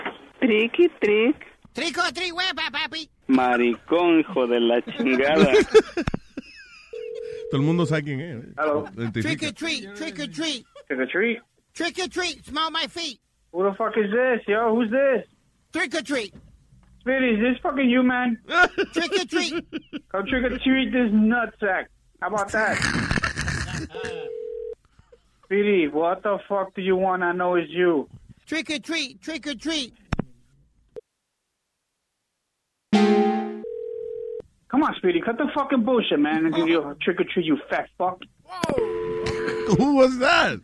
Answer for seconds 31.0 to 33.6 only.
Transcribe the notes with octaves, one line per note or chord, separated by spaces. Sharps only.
G#3 A3 F4 G#4 G5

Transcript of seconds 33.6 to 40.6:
Come on, Speedy, cut the fucking bullshit, man, and give you a trick or treat, you fat fuck. Who was that?